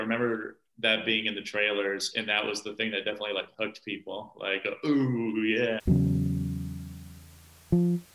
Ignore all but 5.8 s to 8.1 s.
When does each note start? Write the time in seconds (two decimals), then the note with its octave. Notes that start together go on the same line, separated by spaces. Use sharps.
5.87 E2 C#3 F#3
7.72 F3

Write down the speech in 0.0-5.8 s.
remember that being in the trailers, and that was the thing that definitely like hooked people. Like, ooh, yeah,